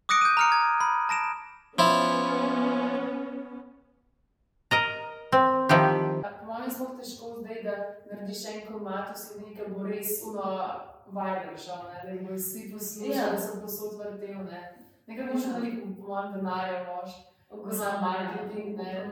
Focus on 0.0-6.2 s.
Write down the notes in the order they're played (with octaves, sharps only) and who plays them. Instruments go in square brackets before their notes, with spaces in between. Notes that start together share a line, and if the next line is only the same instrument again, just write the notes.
[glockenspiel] D6 D#6 F#6 A#6 C#7 D7
G6 D#7
A#5 F6 C#7
G#6
B5
A5 A#6 D7 E7
[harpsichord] F3 E4 [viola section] B3 C#4
[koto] A#4 D#5 A#5
C4
D#3 F3 E4 G4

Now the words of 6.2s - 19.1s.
po mojem je sploh težko zdaj, da narediš en komat v Sloveniji, ki bo res uno viral šel, da jih bo vsi poslušali, Ja. da se posod vrtel, ne. Nekaj boš Ja. veliko, po mojem, denarja mož. Za marketing, ne.